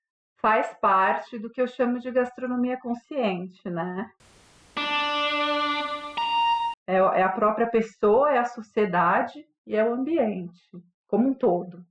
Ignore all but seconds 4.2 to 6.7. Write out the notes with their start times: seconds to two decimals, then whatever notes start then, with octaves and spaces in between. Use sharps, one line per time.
4.77 D4
6.18 A#5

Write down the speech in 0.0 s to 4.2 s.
faz parte do que eu chamo de gastronomia consciente, né?